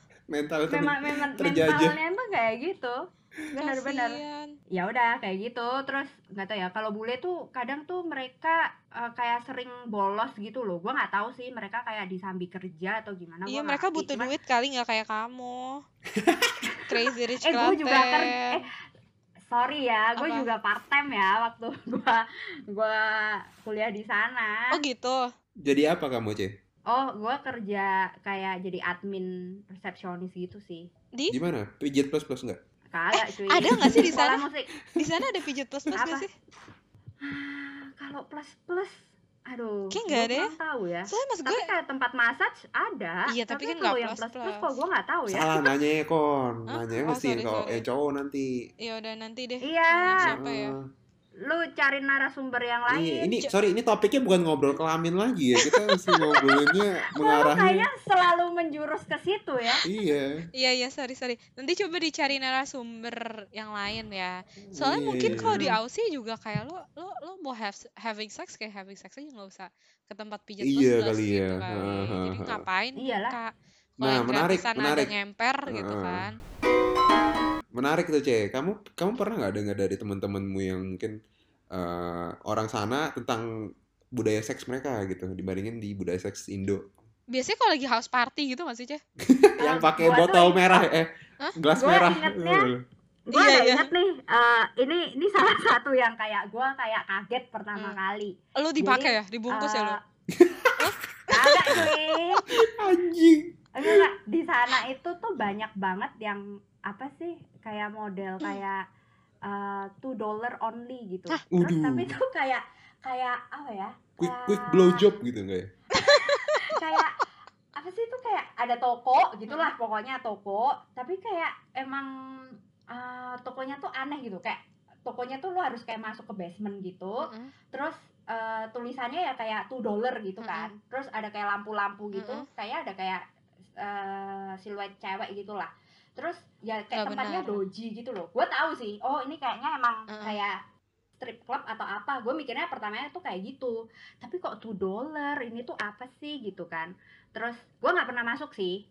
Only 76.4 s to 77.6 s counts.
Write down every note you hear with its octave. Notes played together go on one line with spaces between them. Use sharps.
D#4 F#4 B4 C5 D6
F#5 C6 E6
D#4 E4 G#4 A#4 A#5
D#4 C#5 B5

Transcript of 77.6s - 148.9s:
Menarik tuh, Cek. Kamu kamu pernah nggak dengar dari teman-temanmu yang mungkin eh, orang sana tentang budaya seks mereka gitu dibandingin di budaya seks Indo Biasanya kalau lagi house party gitu nggak sih Ceh? yang pakai tuh botol ingat- merah eh Hah? gelas Gua merah ingetnya- gue Iya, ada iya. inget nih eh, ini ini salah satu yang kayak gue kayak kaget pertama Hmm. kali Lu dipakai ya? Dibungkus ya lu? Eh, kagak cuy Anjing. enggak, di sana itu tuh banyak banget yang apa sih kayak model kayak eh, two dollar only gitu. Hah? terus tapi tuh kayak kayak apa ya? Quick kayak- quick blow job gitu enggak ya? kayak apa sih itu kayak ada toko gitulah pokoknya toko. Tapi kayak emang eh, tokonya tuh aneh gitu. Kayak tokonya tuh lo harus kayak masuk ke basement gitu. Mm-mm. terus eh, tulisannya ya kayak two dollar gitu kan. Terus ada kayak lampu-lampu gitu. Mm-mm. kayak ada kayak eh, siluet cewek gitulah terus ya kayak Nggak tempatnya benar. doji gitu loh. Gue tahu sih. Oh ini kayaknya emang Mm-mm. kayak strip club atau apa. Gue mikirnya pertamanya tuh kayak gitu. Tapi kok two dollar? Ini tuh apa sih? Gitu kan. Terus gue nggak pernah masuk sih.